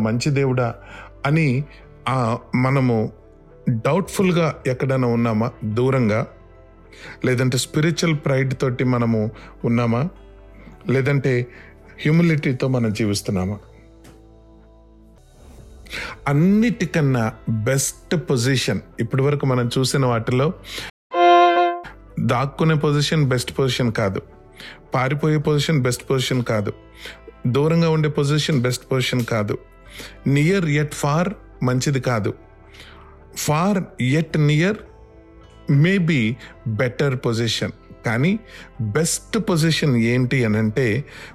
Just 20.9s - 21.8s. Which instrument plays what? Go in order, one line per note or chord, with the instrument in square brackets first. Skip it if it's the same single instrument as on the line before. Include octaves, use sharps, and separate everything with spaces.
[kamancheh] F4 C5